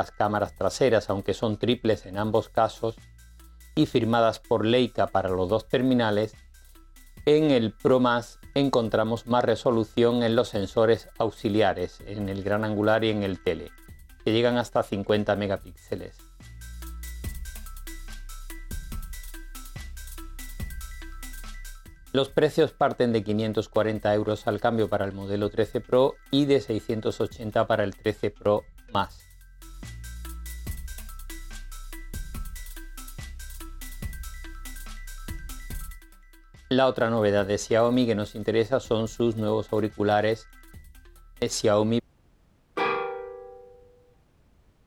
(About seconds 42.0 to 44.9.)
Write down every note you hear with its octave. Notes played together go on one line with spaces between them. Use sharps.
G4 A#4 B4 G5 G#5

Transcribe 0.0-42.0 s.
las cámaras traseras, aunque son triples en ambos casos y firmadas por Leica para los dos terminales. En el Pro Más encontramos más resolución en los sensores auxiliares, en el gran angular y en el tele, que llegan hasta 50 megapíxeles. Los precios parten de 540 euros al cambio para el modelo 13 Pro y de 680 para el 13 Pro más. La otra novedad de Xiaomi que nos interesa son sus nuevos auriculares Xiaomi